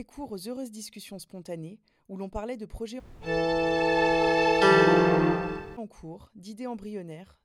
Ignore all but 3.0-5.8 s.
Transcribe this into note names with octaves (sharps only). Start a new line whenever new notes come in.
E3 A4 A5
D#3 F3 G3